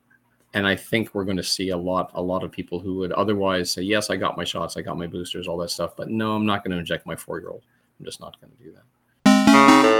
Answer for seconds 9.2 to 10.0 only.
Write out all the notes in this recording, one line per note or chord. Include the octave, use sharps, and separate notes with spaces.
G#3 C4
A3 C#4
C#3
C4 D#4
A2